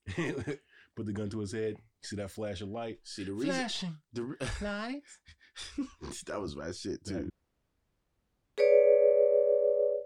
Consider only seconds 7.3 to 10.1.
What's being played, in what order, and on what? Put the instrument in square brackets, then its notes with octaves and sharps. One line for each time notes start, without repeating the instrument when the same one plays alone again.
[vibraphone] G#4 B4 C#5 D5